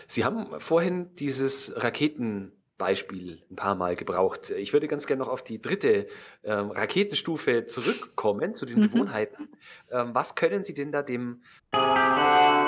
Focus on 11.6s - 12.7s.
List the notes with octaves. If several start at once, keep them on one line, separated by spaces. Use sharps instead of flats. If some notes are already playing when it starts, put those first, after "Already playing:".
C3 G#4
G4
D3 F#4